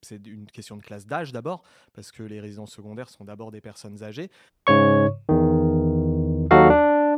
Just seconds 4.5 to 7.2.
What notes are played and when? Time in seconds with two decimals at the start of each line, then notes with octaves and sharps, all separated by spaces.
4.67 G#2 C#3 C#5 C#6
5.29 E2 D#3
6.51 D#2 F#3 D#4 F#4 A4 F5
6.70 D4